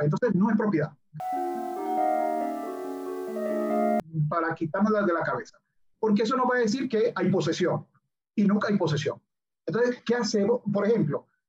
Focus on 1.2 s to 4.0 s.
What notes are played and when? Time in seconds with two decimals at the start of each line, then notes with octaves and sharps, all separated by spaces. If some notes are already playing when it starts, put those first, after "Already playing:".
Already playing: E5 F#5
1.32 C#4 F4
1.55 A#3
1.76 D#4 G4
1.86 F#5
1.97 A#3 D#5 F5
2.19 D#4 G4
2.40 C#4 D5 E5
2.63 F#4 A4
2.84 C#4
3.06 F#4 A4
3.28 A3 E5
3.36 D#5
3.46 D4 F4 G#4 D5 E5
3.70 A3 D#5 F5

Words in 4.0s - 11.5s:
para quitárnosla de la cabeza. Porque eso no va a decir que hay posesión y nunca hay posesión. Entonces, ¿qué hacemos? Por ejemplo,